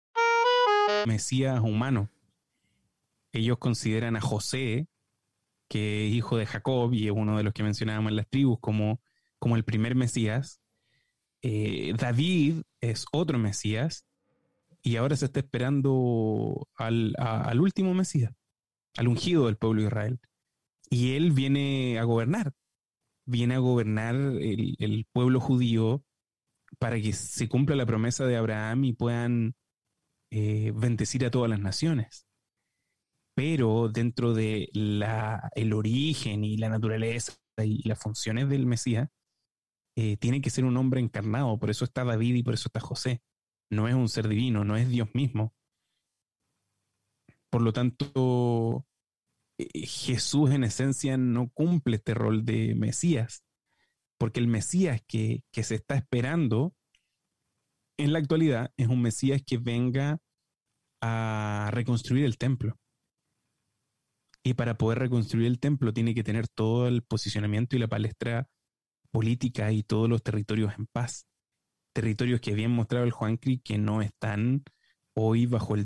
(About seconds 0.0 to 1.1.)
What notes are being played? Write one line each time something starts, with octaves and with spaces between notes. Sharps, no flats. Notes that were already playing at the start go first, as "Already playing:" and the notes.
A#4
B4
G#4
G#3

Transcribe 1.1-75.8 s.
Mesías humano. Ellos consideran a José, que es hijo de Jacob y es uno de los que mencionábamos en las tribus, como como el primer Mesías. Eh, David es otro Mesías y ahora se está esperando al, al último Mesías, al ungido del pueblo de Israel. Y él viene a gobernar, viene a gobernar el, el pueblo judío para que se cumpla la promesa de Abraham y puedan eh, bendecir a todas las naciones. Pero dentro de el origen y la naturaleza y las funciones del Mesías, eh, tiene que ser un hombre encarnado. Por eso está David y por eso está José. No es un ser divino, no es Dios mismo. Por lo tanto, eh, Jesús en esencia no cumple este rol de Mesías, porque el Mesías que se está esperando en la actualidad es un Mesías que venga a reconstruir el templo. Y para poder reconstruir el templo tiene que tener todo el posicionamiento y la palestra política y todos los territorios en paz. Territorios que bien mostrado el Juancri que no están hoy bajo el